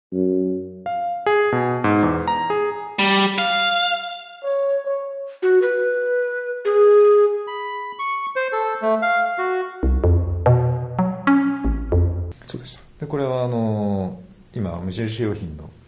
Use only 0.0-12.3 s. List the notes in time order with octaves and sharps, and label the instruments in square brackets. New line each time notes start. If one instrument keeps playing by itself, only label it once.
[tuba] F#2
[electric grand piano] F5
G#4
B2
G#2
E2
A#5
G#4
[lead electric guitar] G3
F5
[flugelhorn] C#5
C#5
[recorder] F#4
B4
G#4
[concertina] B5
C#6
C5
A4
A3
F5
F#4
[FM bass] C2
F2
B2
F#3
C#4
A1
F2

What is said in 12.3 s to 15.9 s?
そうでした。でこれはあの今無印良品の